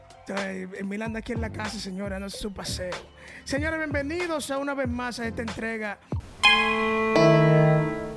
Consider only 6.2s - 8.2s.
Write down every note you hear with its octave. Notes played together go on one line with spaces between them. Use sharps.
A3 G#5 C6
D#3 E4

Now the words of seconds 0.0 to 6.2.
Emil anda aquí en la casa, señora, no su paseo. Señores, bienvenidos a una vez más a esta entrega